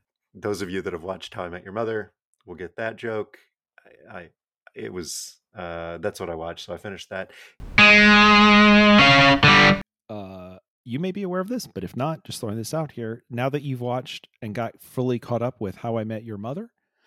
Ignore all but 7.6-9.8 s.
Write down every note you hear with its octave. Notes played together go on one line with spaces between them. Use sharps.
G#3
C#4 F5
D3 G3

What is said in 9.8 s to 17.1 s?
Uh, you may be aware of this, but if not, just throwing this out here. Now that you've watched and got fully caught up with How I Met Your Mother,